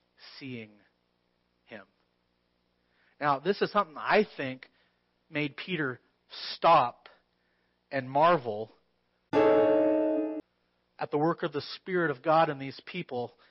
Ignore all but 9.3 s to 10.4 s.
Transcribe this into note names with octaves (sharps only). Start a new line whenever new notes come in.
D4 D#4 G#4 A4 C#5 E5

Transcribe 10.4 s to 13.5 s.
at the work of the Spirit of God in these people.